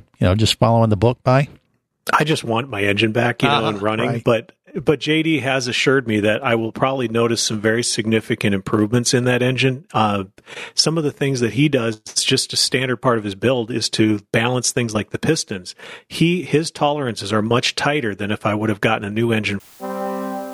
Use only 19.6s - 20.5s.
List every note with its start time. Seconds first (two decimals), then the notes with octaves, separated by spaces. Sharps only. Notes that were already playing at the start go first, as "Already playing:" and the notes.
19.81 G3 C4